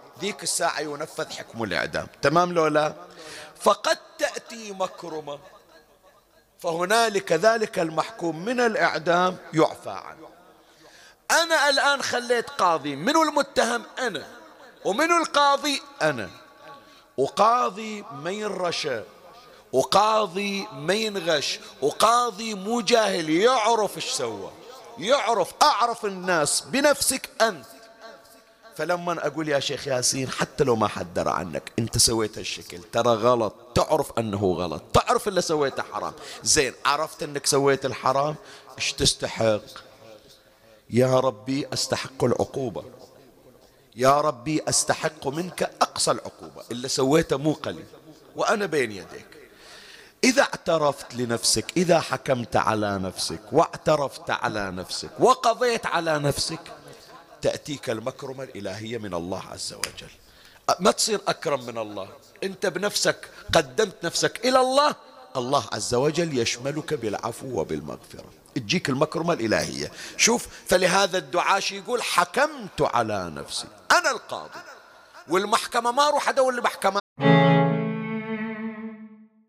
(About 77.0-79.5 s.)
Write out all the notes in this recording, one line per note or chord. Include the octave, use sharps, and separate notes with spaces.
C#3 E3 A3 C#4 G#4
A3